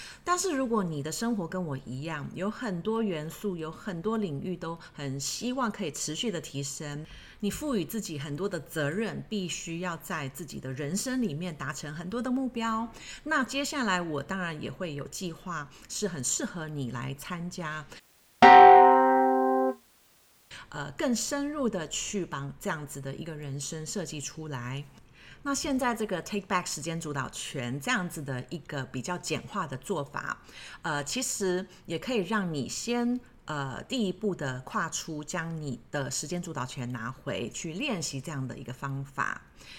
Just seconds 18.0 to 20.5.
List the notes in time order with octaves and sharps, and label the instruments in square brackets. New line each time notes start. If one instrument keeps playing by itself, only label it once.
[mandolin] C4 G4 F#5 A#5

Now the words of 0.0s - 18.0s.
但是如果你的生活跟我一样，有很多元素，有很多领域都很希望可以持续的提升，你赋予自己很多的责任，必须要在自己的人生里面达成很多的目标，那接下来我当然也会有计划，是很适合你来参加，